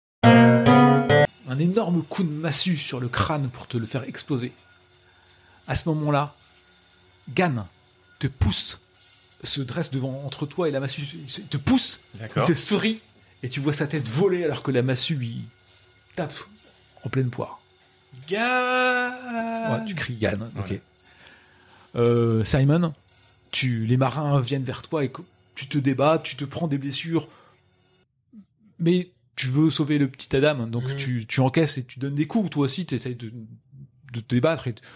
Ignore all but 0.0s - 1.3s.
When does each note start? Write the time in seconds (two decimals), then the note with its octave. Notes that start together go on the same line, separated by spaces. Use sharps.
0.23 B2 A#3
0.66 C#3 B3
1.10 D3